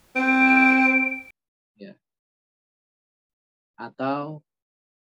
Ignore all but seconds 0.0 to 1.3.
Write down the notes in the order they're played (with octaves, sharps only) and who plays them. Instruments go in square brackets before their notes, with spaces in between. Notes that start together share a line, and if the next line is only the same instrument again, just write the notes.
[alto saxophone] C4 [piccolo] D7